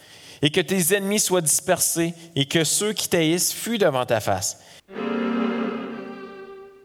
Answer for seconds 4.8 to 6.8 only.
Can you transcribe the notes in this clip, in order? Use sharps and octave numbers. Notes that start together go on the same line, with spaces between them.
D3 G3 A#3 C4 G#4
G4